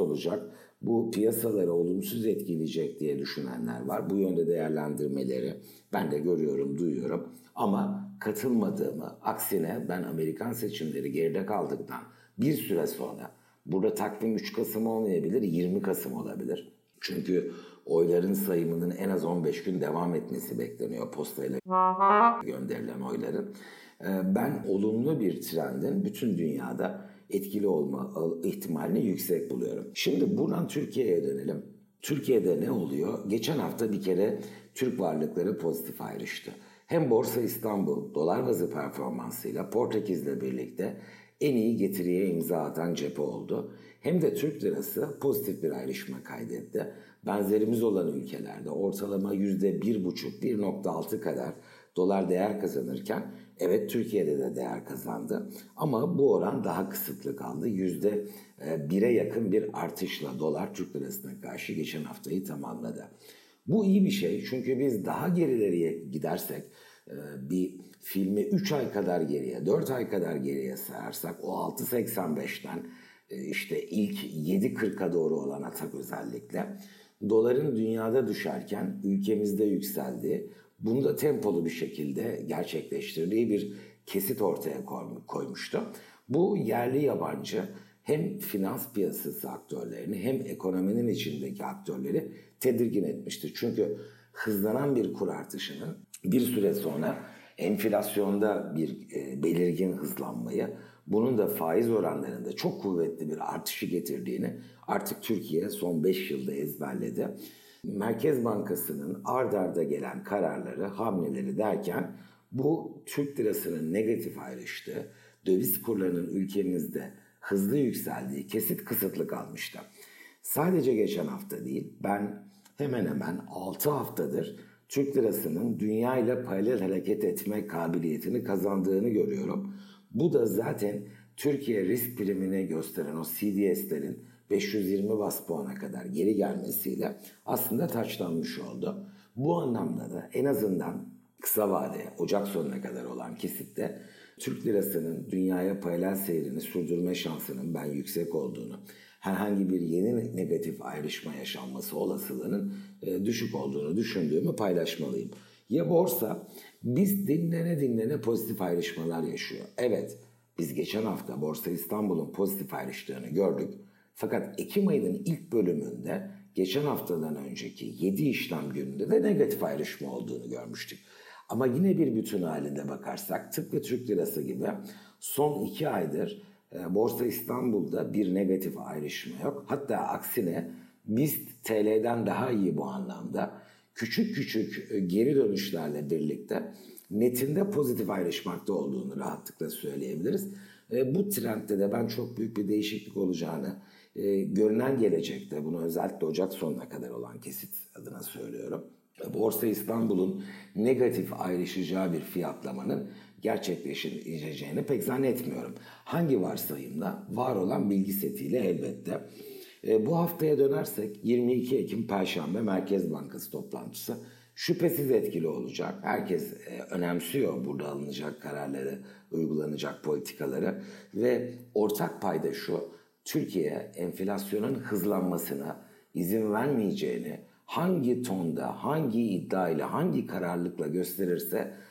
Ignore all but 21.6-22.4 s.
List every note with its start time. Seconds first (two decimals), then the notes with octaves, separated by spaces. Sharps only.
21.68 F#3
21.99 G3
22.10 G#3
22.20 A#3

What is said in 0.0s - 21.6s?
olacak. Bu piyasaları olumsuz etkileyecek diye düşünenler var. Bu yönde değerlendirmeleri ben de görüyorum, duyuyorum. Ama katılmadığımı, aksine ben Amerikan seçimleri geride kaldıktan bir süre sonra burada takvim 3 Kasım olmayabilir, 20 Kasım olabilir. Çünkü oyların sayımının en az 15 gün devam etmesi bekleniyor postayla